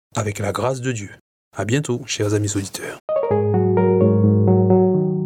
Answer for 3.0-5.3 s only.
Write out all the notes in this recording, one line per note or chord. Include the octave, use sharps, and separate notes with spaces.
D#5
C#5
A#4
G#2 G#4
F#3 F#4
F#3 A#4
G#2 C#5
G#2
F#3
F#3
D#3